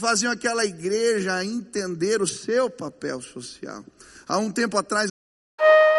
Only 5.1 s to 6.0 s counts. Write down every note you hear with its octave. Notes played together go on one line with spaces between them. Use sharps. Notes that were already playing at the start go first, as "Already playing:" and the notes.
D#5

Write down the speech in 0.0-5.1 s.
faziam aquela igreja entender o seu papel social. Há um tempo atrás